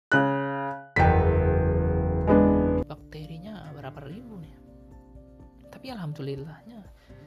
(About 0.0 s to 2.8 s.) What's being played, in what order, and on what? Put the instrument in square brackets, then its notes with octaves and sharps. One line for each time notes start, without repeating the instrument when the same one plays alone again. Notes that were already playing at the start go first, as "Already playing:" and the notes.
[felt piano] C#3 F#6
[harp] F#1 E2 [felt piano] G5 B6
[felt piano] G#3 B3 D4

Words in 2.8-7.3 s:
bakterinya berapa ribu nih? Tapi alhamdulillahnya